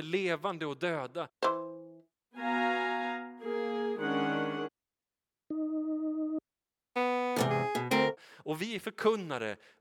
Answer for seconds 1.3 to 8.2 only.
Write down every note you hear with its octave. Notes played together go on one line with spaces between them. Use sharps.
E3 C5
B3 F#4 F5 G#5 A#5
A#3 G#4
D#3 G#3 C#4 D4 F#5
D#4
B3
E2 G#2 C3
G#4
B2
D2 C4 A#4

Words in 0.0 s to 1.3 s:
levande och döda.